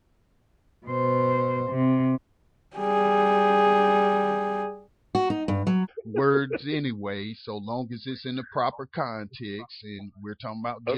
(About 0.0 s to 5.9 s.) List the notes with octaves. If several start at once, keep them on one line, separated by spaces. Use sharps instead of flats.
B2 C5
C3
G3 G#4
F#4
D#4
G2
F#3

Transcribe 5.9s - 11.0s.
words anyway. So long as it's in the proper context, and we're talking about Okay.